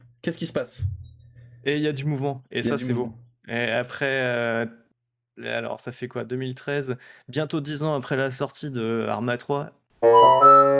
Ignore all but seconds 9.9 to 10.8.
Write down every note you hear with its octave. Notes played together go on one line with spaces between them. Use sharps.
A#2
B5
C3
C#3 E6